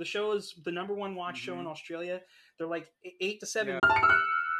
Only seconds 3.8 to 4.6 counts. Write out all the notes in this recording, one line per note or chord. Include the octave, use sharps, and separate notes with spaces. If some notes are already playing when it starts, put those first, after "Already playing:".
F6
A5
C#7
E6
F#6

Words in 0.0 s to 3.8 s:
The show is the number one watch show in Mhm. Australia. They're like eight to seven Yeah.